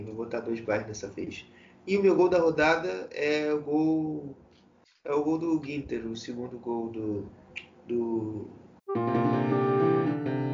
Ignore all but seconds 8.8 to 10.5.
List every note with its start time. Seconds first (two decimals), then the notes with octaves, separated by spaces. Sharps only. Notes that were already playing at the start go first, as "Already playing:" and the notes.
8.88 G4
8.95 A#2 F4
9.07 C3
9.15 A#2
9.24 D3
9.33 C3
9.51 D3 G4
9.80 E3
10.06 D3
10.26 C3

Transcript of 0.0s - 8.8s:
Vou botar dois Bayern dessa vez. E o meu gol da rodada é o gol é o gol do Ginter, o segundo gol do, do,